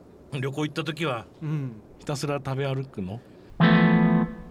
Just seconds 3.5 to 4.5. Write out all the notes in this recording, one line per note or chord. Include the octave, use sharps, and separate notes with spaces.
E3 F3 A3 B3